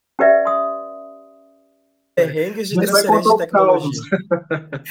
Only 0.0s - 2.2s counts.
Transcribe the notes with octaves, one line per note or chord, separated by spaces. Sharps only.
C#4 G4 B4 D5 E5
C6 D#6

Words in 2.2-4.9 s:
Perrengues de transferência de tecnologia.